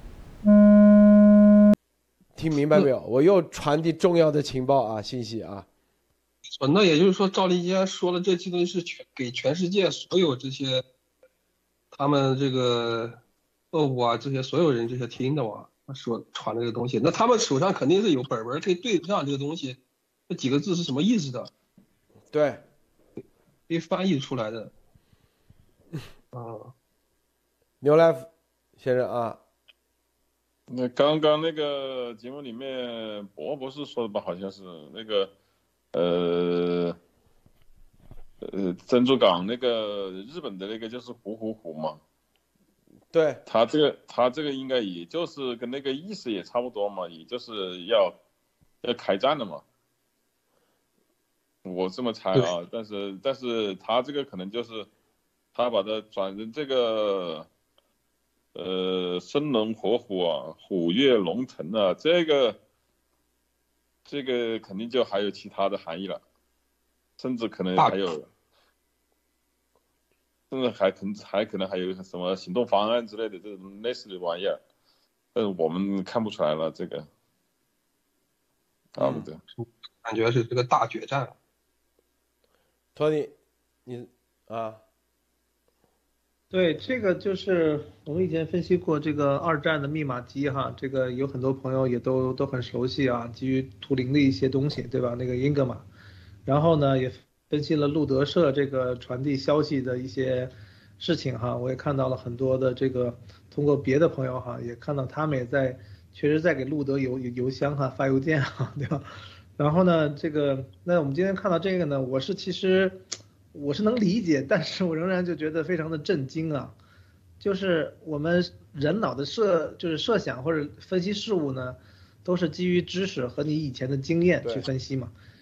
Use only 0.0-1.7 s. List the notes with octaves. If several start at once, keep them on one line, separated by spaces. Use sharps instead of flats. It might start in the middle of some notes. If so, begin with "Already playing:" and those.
G#3